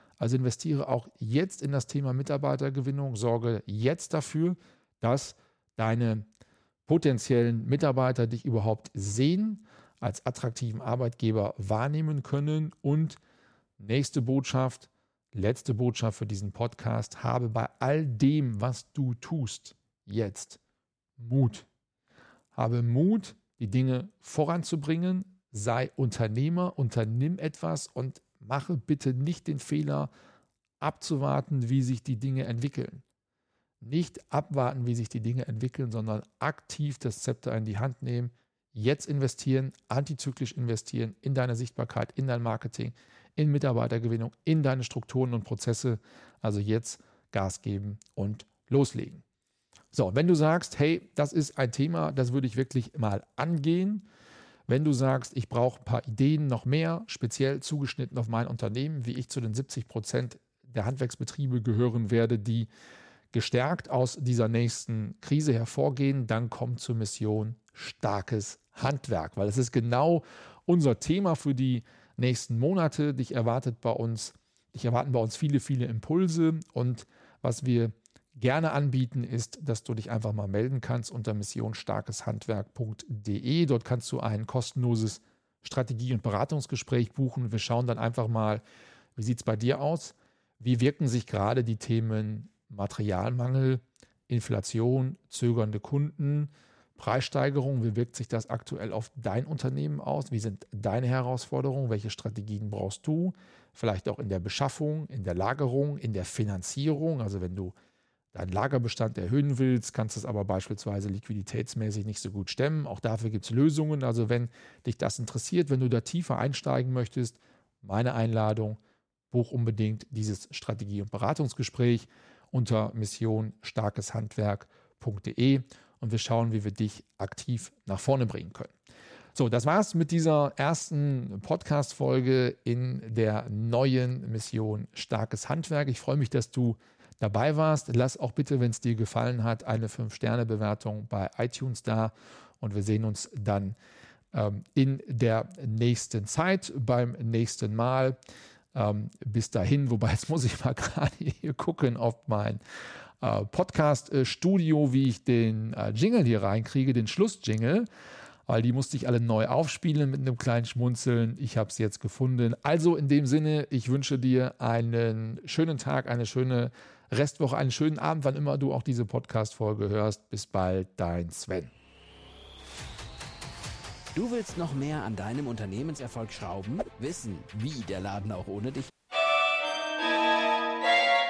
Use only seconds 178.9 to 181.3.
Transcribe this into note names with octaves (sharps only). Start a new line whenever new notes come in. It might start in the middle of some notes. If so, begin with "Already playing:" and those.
D5 E5 F#5 D6
D#4 G6
A#3 E4 D#5 A5 G#6
C#5 F5 G5 A#5 C#6 B6